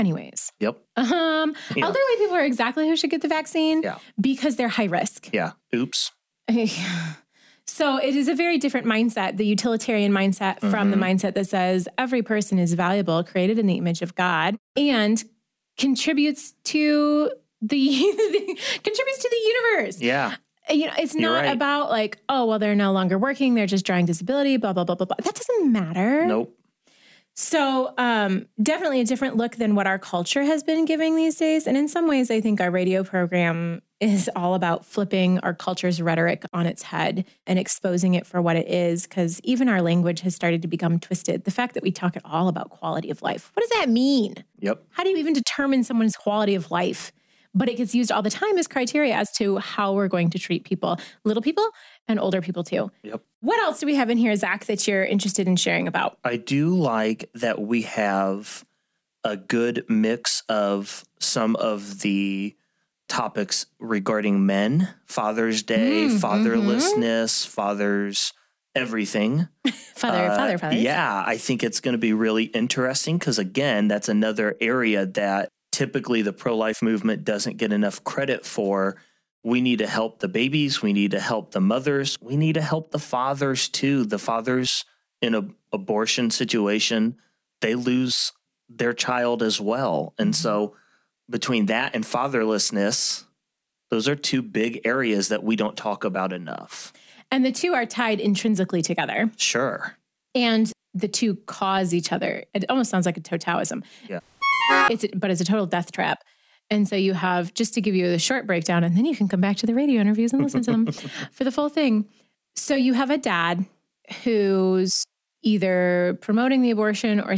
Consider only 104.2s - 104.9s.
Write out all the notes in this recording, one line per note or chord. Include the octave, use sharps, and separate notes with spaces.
C#6
C6
A#5
C#4 F#4 G#4 G#5